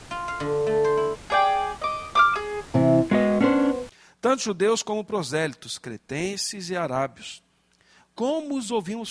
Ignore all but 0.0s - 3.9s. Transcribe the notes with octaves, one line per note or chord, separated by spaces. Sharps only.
F4
F5
D3
A3
C5
E4
G#4 D5 G5
D#5 D6
D6 D#6 F6
G#4
C3 E3
G#3 B3 F#4 D#5
B3 C#4 D4 C5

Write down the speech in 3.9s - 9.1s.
tanto judeus como prosélitos, cretenses e arábios. Como os ouvimos